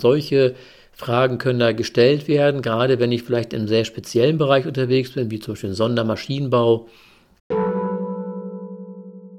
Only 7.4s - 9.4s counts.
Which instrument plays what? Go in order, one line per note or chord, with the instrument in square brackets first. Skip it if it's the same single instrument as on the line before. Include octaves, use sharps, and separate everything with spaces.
[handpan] F#3 G3 A4 B4